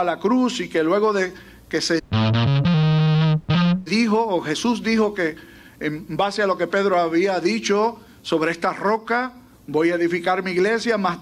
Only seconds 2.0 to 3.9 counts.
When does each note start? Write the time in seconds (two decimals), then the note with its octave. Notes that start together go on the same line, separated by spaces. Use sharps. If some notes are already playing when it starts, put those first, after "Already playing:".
2.13 A2
2.34 A#2
2.47 C#3
2.65 F3
2.74 D#3
3.50 D#3
3.55 F3